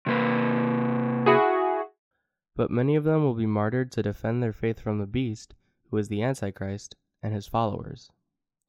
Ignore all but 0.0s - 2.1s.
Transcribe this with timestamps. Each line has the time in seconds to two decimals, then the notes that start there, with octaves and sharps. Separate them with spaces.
0.06 C3 A#3 B4
1.26 E4 F#4 G#4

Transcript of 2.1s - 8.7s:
But many of them will be martyred to defend their faith from the beast, who is the Antichrist, and his followers.